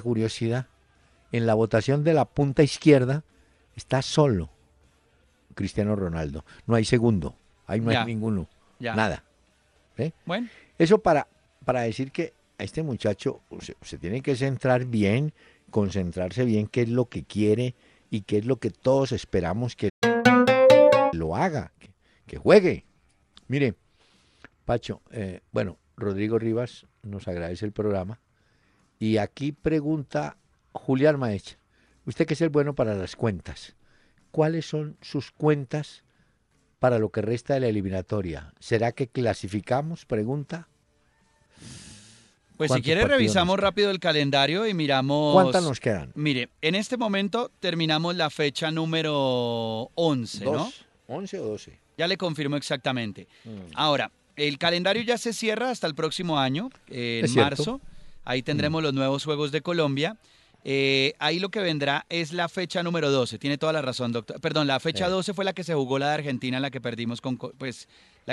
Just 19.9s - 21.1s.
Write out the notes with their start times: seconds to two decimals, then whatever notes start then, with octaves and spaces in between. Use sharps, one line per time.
20.03 A#3
20.25 B3
20.47 C4
20.70 D4
20.92 C#4